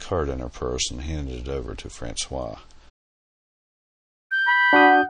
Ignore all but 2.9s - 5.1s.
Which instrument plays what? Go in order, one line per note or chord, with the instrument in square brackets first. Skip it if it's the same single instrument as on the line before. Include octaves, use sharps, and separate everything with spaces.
[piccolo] G6
[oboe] B5
[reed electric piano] D4 F#4 D#6 [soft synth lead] F#5